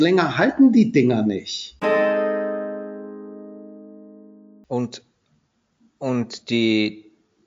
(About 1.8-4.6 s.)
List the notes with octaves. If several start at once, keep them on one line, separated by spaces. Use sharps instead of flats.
G#3 C4 D#4 G#4 A4 D#5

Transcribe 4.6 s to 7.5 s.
Und, und die